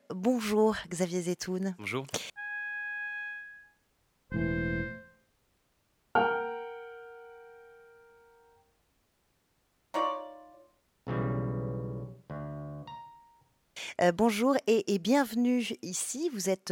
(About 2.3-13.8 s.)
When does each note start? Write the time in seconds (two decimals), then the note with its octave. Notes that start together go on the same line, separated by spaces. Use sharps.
2.38 G#5
4.32 E1 A2 E3 C5
6.15 A#4 F#5 G5 F6
9.94 D#4 F4 C#5 D5
11.07 B1 C#3 E3 G3
12.30 D2
12.87 A#5